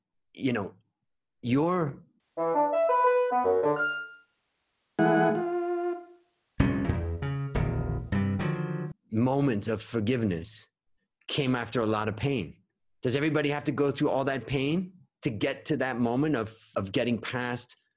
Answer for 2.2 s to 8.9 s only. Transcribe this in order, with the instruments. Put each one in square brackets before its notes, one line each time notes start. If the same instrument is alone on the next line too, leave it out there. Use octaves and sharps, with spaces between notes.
[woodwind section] E3
D4
E5
B4
B4
B3
F#2
D3
F6
[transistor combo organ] E3 G#3 A3 E4 G#4 F#5
F4
[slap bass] F1 C2 A#2 C#4
E2
C#3
D1 A#1 E2 D#3
G2 C3
D3 D#3 F3 F#3